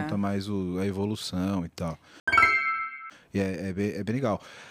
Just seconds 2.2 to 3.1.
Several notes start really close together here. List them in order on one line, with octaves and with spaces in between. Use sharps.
G6 C#7 E6 C7